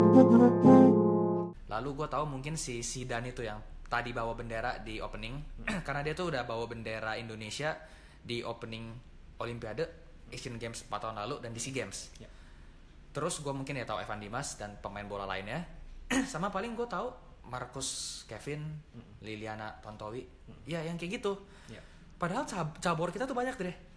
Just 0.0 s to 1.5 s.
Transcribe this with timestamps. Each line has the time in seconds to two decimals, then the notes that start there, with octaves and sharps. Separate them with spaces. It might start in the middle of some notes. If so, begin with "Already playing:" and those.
Already playing: A2 F3 G#3
0.13 C4
0.30 A#3
0.38 B3
0.63 A2 F3 G#3 C4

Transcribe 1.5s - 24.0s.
Lalu gue tahu mungkin si Sidan itu yang tadi bawa bendera di opening karena dia tuh udah bawa bendera Indonesia di opening Olimpiade Asian Games 4 tahun lalu dan di SEA Games. Ya. Terus gue mungkin ya tahu Evan Dimas dan pemain bola lainnya. Sama paling gue tahu Marcus Kevin, Liliana Tontowi. Ya yang kayak gitu. Ya. Padahal cab- cabur kita tuh banyak deh.